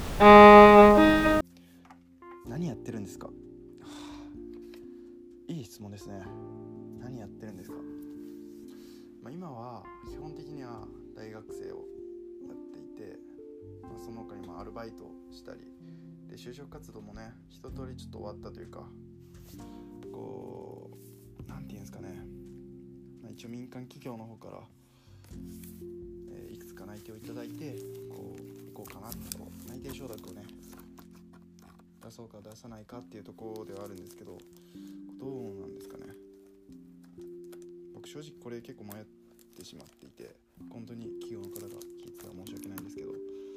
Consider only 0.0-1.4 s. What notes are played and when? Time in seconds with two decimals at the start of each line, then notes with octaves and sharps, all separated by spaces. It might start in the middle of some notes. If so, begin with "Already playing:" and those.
0.21 G#3
0.95 D#4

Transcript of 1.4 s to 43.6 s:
何やってるんですか、はあ、いい質問ですね。何やってるんですか、まあ、今は基本的には大学生をやっていて、まあ、その他にもアルバイトしたりで就職活動もね一通りちょっと終わったというかこう何て言うんですかね、まあ、一応民間企業の方から、えー、いくつか内定をいただいてこう行こうかなと内定承諾をね出そうか出さないかっていうところではあるんですけどどうなんですかね。僕正直これ結構迷ってしまっていて本当に企業の方が聞いてたら申し訳ないんですけど